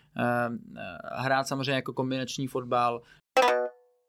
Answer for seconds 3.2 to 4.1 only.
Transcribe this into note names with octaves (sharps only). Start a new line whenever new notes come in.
C4
B3
B2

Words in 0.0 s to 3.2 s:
eh, hrát samozřejmě jako kombinační fotbal